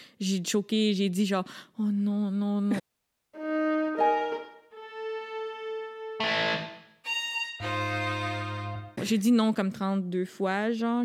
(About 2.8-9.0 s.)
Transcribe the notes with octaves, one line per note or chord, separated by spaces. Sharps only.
D#4
A#4 D#5 G#5
A4
E3 A3
A#5
G#2 D#4 F4 C5 F5